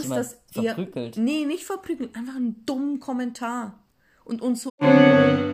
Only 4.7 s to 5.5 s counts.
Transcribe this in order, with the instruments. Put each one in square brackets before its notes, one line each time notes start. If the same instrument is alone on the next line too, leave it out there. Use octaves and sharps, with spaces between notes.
[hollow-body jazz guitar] D3 C4 [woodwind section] D#3 C#5 [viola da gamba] F#3 B3 [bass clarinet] D4
[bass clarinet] G2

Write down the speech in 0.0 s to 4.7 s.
jemand dass ihr... verprügelt? Nee, nicht verprügelt. Einfach einen dummen Kommentar. Und uns so